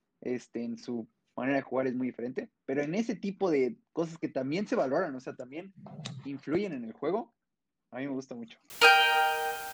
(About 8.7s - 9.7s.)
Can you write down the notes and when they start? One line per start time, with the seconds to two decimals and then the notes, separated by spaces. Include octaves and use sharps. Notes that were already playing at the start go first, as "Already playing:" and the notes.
8.81 A#4 D#5 G5